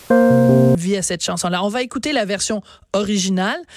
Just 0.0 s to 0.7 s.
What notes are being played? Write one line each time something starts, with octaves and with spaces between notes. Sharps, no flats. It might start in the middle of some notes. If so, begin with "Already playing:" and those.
A#3 C5
C3
C3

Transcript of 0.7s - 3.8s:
vie à cette chanson-là. On va écouter la version originale,